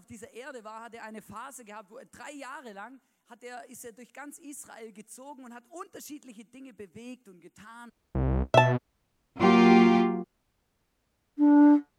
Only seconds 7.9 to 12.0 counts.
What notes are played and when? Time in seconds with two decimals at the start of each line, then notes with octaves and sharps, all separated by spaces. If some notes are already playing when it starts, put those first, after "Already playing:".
8.15 C2
8.54 B2 E5 A5
9.39 F#3 A#3 F4 G4
11.38 D4